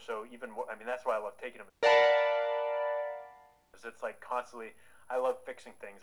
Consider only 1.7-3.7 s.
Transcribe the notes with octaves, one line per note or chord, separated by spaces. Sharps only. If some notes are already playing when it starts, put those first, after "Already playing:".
A#4 D5 F5 F#5 A5 B5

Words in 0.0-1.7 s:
So even more, I mean, that's why I love taking them.